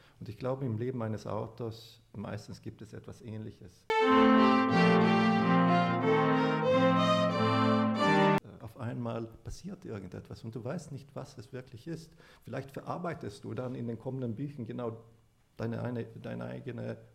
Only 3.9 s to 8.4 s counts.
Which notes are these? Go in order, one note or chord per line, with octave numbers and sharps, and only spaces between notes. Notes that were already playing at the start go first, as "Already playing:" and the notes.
Already playing: A4
A2 A3 C4
G4
A#2 F3 A3 G4
G4
A#2 F3 C4
F4
D#3 A3 C4 A4
A#4
A2 F3 C4 C5
D#5
A2 A3 C4 D5
D#3 G3 D4 D5